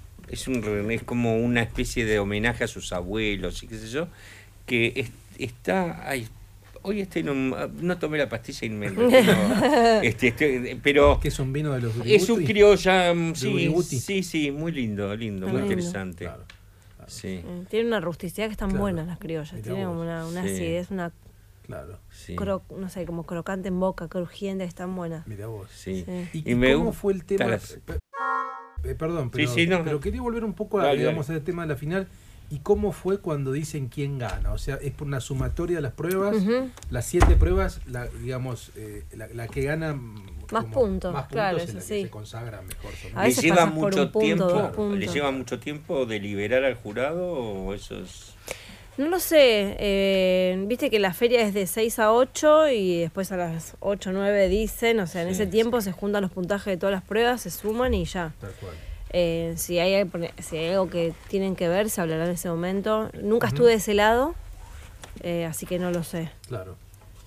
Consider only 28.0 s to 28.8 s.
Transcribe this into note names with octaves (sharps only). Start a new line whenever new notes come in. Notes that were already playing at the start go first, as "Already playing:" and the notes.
C4 A#4 C#5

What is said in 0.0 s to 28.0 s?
es un es como una especie de homenaje a sus abuelos y qué sé yo, que es- está, ay, hoy estoy no, no tomé la pastilla y me no, este, este, pero Que es un vino de los es un criolla, mm, sí, sí, sí, muy lindo, lindo, Está muy lindo. interesante. Claro. Sí, Eh, Tiene una rusticidad que están Claro. buenas las criollas. Tiene una, una Sí. acidez, una Claro. sí. cro- no sé, como crocante en boca, crujiente, que están buenas. Mira vos. sí. Sí. ¿Y, Y y me cómo fue el tema? las-